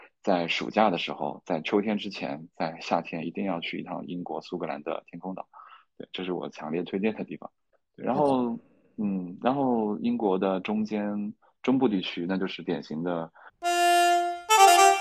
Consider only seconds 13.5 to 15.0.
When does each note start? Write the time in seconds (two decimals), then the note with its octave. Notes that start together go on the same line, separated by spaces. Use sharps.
13.64 F4
14.50 A4
14.58 G4
14.67 F4
14.77 G4